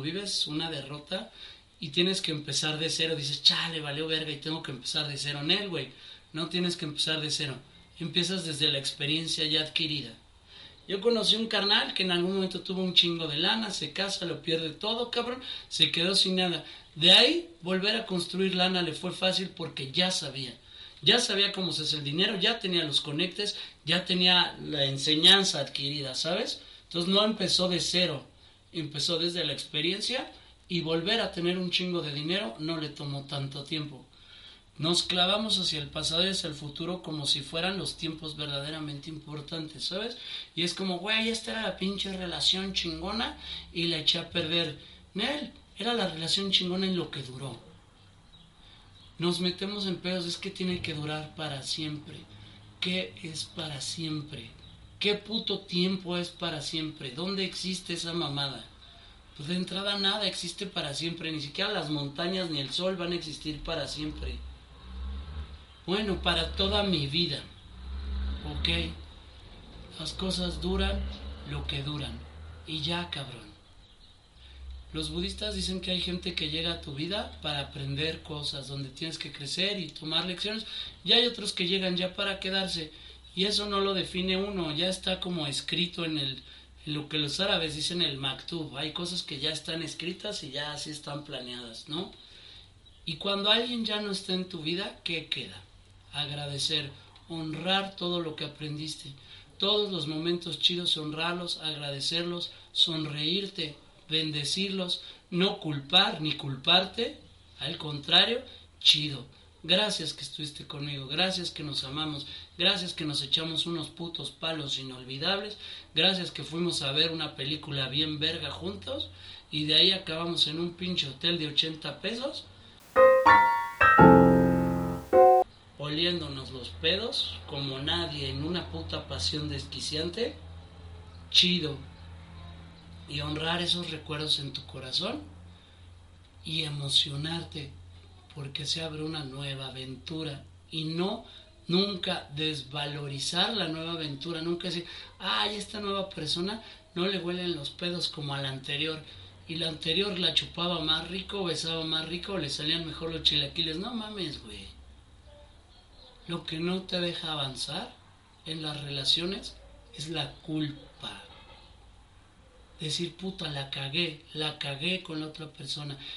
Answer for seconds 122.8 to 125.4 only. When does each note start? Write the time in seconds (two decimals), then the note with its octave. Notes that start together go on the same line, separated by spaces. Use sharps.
122.96 C5 D#6 A#6
123.26 A#5 C#6 F6 A6 B6
123.81 D#6 E6 G6 G#6 A#6 E7
123.98 C2 F2 A4 G#5 F6
125.13 F#4 C5